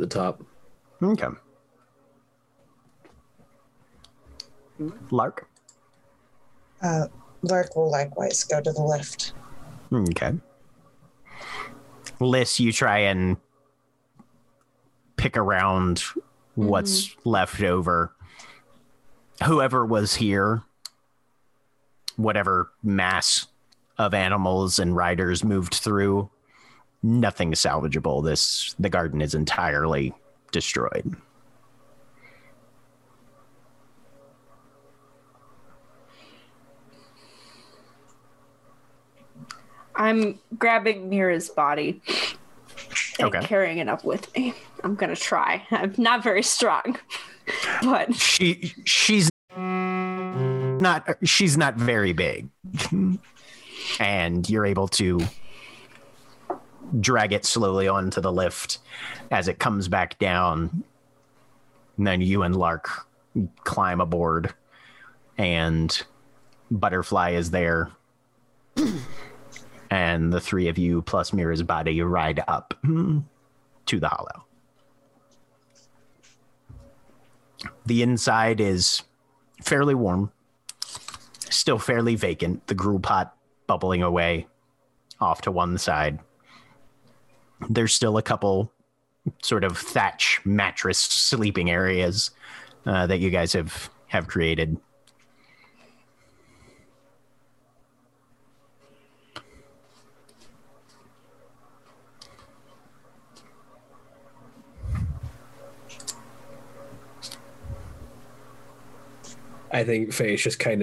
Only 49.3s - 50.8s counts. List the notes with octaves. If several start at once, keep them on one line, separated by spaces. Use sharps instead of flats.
F#3
C3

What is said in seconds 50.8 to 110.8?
not she's not very big and you're able to drag it slowly onto the lift as it comes back down and then you and lark climb aboard and butterfly is there and the three of you plus mira's body ride up to the hollow the inside is fairly warm, still fairly vacant. The gruel pot bubbling away off to one side. There's still a couple sort of thatch mattress sleeping areas uh, that you guys have have created. I think Phage just kind